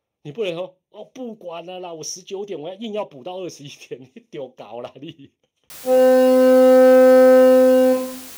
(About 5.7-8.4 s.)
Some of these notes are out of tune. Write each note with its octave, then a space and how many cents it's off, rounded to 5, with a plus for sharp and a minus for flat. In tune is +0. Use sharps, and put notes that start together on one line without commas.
C4 -30